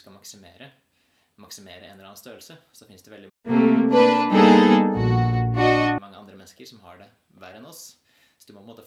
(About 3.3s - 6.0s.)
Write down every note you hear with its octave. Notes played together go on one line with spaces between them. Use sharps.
C3 A3 A#3
A#3 D4 B4
G3 A#3 B3 D#4 G#4 A4
A#1 F#4
D4 F#4 D#5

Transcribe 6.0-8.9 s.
mange andre mennesker som har det verre enn oss. Så du må på en måte